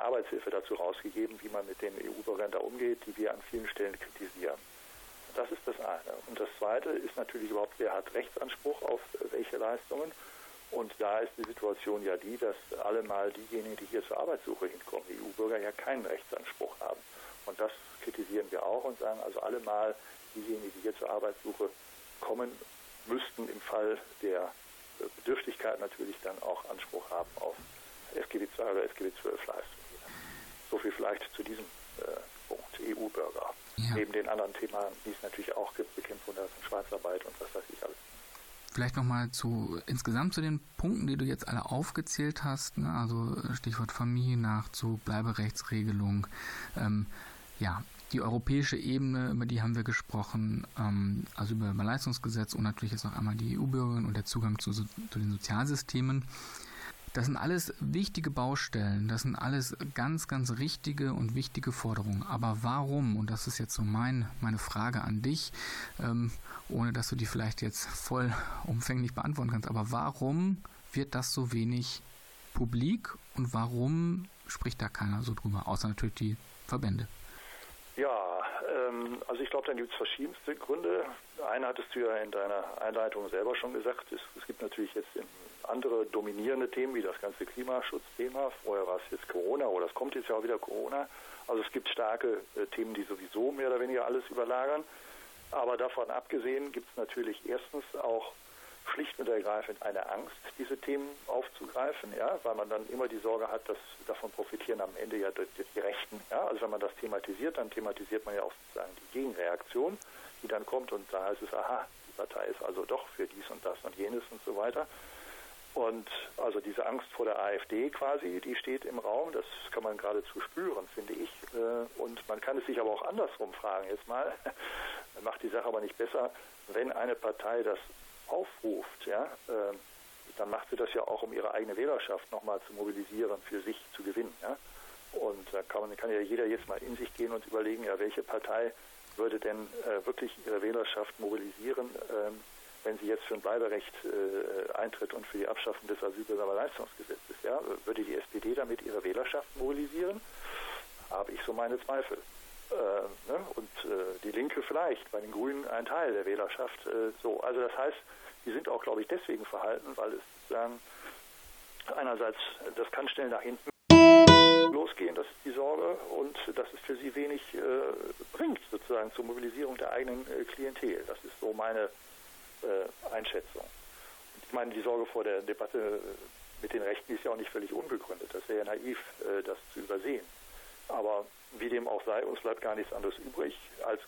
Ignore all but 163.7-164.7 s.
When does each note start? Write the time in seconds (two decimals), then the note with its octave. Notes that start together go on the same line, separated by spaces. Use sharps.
163.90 E4
164.27 B4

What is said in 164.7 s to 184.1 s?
losgehen, das ist die Sorge, und dass es für sie wenig äh, bringt, sozusagen zur Mobilisierung der eigenen äh, Klientel. Das ist so meine äh, Einschätzung. ich meine, die Sorge vor der Debatte mit den Rechten ist ja auch nicht völlig unbegründet. Das wäre ja naiv, das zu übersehen. Aber wie dem auch sei, uns bleibt gar nichts anderes übrig als